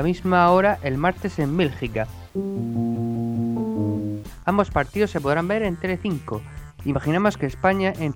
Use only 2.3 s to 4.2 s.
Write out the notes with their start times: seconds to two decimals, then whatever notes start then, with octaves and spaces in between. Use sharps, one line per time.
2.35 G3
2.56 A#2
2.75 A#2
2.96 A#2
3.15 A#2
3.36 A#2
3.56 A3
3.76 G#2
3.96 G#2